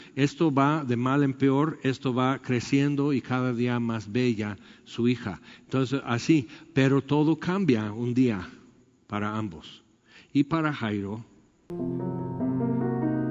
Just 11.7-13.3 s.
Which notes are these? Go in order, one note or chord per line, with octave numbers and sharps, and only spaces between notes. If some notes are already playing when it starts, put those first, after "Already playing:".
Already playing: F3
C3
F#3
F#3
C3
A#3
F#4
D#4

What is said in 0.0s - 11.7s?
Esto va de mal en peor, esto va creciendo y cada día más bella su hija. Entonces, así, pero todo cambia un día para ambos. Y para Jairo,